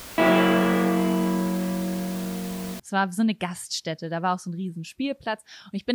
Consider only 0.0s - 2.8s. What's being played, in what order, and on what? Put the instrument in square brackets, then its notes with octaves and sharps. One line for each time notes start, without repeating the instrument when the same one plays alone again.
[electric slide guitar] F#3 A#3 E4